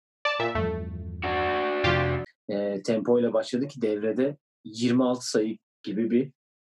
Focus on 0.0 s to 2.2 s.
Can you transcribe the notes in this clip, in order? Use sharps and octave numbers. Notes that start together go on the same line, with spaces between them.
D5 A5
A#2 E5
E2 G2 F3 A3
D4 F#4
F2 C3 F3 F4 G4